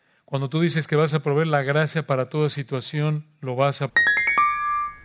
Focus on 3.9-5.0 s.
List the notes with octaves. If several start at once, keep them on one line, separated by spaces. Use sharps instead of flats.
A#6
G#6
C7
C#7
D6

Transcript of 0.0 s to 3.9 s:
Cuando tú dices que vas a proveer la gracia para toda situación, lo vas a